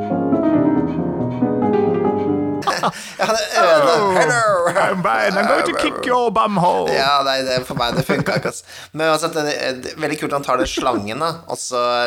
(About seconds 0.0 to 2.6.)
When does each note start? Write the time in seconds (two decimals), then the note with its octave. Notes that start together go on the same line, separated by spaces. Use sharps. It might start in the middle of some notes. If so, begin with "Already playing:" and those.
Already playing: G#2 F4
0.10 F3 A#3 C#4
0.32 D2 E4
0.43 D#4
0.53 C3 E3 D4
0.65 D#4
0.76 E2
0.97 C#3 F3
1.19 B2
1.41 G#3 B3 D4
1.62 G#2 G#4
1.73 G4
1.84 F3 G#3
1.94 G4
2.05 G2 G#4
2.27 D3 G3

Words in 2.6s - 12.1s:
Ja, det øde Hello! I'm Bane, I'm going to kick your bumhole. Ja, nei, det, for meg det funka ikke. altså. Men uansett, det det veldig kult han tar den slangen, da, og så